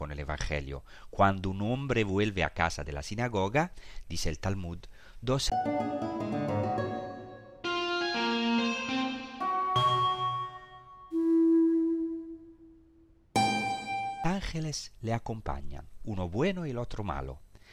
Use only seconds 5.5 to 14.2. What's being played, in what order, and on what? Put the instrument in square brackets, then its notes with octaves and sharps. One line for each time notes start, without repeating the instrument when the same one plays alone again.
[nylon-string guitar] F#5
D4
G#4
E4
G#3
D3
G#2
F#4
C#5
[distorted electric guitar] F4
G#5
A#3
C5
C4
[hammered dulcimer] F#4 F#5
[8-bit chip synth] B2 [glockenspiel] C#6
[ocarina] E4
[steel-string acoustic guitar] G5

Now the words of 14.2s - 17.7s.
ángeles le acompañan, uno bueno y el otro malo.